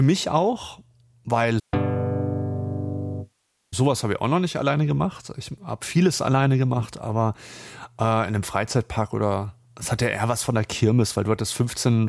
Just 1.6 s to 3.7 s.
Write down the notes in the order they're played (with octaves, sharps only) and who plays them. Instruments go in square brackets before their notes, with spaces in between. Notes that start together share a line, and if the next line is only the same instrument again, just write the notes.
[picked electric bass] G2 B2 D3